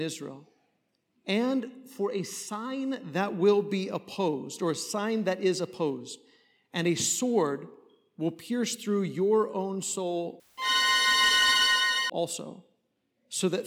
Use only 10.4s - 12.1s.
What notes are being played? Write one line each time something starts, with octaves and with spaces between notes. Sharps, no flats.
C6 F#6 A#6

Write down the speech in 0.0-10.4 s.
Israel, and for a sign that will be opposed, or a sign that is opposed, and a sword will pierce through your own soul